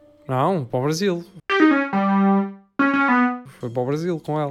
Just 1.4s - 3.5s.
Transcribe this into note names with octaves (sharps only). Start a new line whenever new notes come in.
G4
D#4
C#4
G3
C#4
C#4
B3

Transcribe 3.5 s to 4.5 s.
Foi para o Brasil com ela.